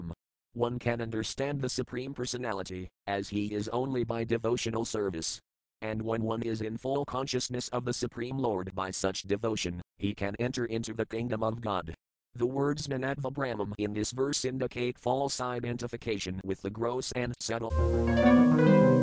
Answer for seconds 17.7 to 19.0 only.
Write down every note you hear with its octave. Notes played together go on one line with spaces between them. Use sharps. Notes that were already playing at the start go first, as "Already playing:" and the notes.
Already playing: D#2 C5
A#2
A#2
A#2 C#5
D5
B3 C#5
D#3
D#3
B4
G3 C5
C3